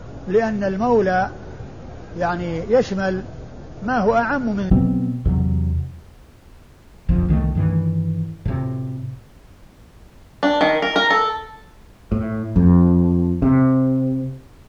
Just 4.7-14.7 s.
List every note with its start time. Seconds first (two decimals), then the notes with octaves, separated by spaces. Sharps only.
4.71 B2 F#3 B3 C4
5.25 E2 C3 F#3
7.09 D1 A#1 F2 F3
7.28 C2 D#3 F#3 A3
7.55 G2 D#3 E3
8.45 A2 C3
10.43 D4
10.61 D#3
10.82 A#4
10.96 A#4
11.10 A4
12.12 A2
12.56 F2
13.42 C3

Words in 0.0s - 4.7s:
لأن المولى يعني يشمل ما هو أعم من